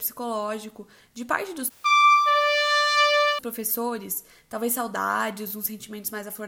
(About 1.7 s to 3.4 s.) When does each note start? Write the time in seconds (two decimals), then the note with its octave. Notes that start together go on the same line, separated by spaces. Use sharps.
1.85 D6
2.27 D5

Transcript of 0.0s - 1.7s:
psicológico de parte dos